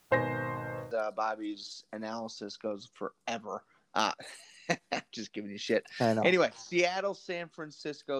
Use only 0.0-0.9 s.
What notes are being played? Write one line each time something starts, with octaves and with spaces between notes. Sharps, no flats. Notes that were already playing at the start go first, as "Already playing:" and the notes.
G#1 B2 C5 G#5 A#6